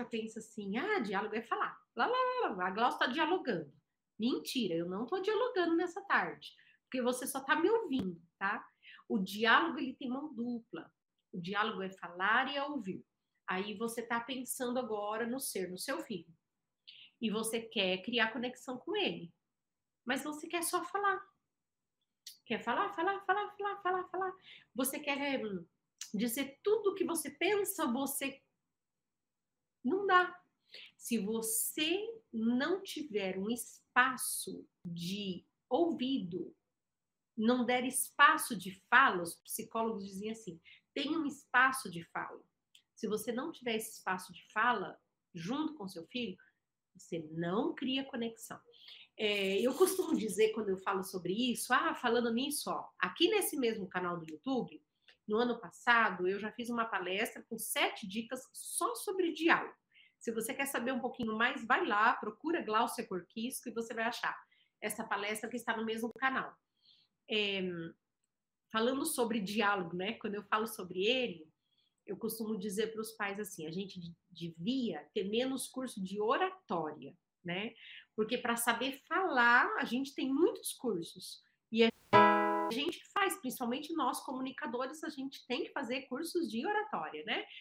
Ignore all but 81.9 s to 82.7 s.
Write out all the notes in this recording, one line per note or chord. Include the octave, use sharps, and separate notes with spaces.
G#3 E4 B4